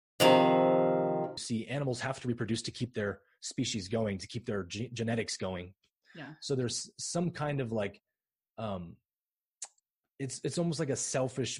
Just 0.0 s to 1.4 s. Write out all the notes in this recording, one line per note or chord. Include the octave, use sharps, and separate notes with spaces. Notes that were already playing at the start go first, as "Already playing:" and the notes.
C3 D#3 F3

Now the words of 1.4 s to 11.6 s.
see animals have to reproduce to keep their species going, to keep their ge- genetics going. Yeah. So there's some kind of like um, it's it's almost like a selfish